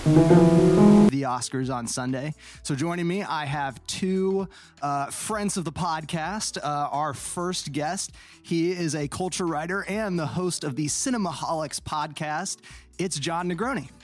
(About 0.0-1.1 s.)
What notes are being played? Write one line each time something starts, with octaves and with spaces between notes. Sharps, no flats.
D#3
E3
F3
E3
F#3
G#3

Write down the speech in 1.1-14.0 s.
the Oscars on Sunday. So, joining me, I have two uh, friends of the podcast. Uh, our first guest, he is a culture writer and the host of the Cinemaholics podcast. It's Jon Negroni.